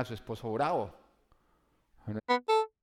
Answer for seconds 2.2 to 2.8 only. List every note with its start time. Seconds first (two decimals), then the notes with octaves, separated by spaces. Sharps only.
2.29 B3
2.49 A4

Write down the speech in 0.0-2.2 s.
su esposo bravo. Bueno,